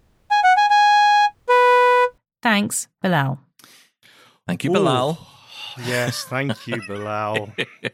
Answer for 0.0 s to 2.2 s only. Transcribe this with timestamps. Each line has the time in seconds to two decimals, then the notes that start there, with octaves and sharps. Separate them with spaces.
0.31 G#5
0.44 F#5
0.57 G#5
0.70 G#5
1.49 B4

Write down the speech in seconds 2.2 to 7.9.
Thanks, Bilal. Thank you, Bilal. Yes, thank you, Bilal.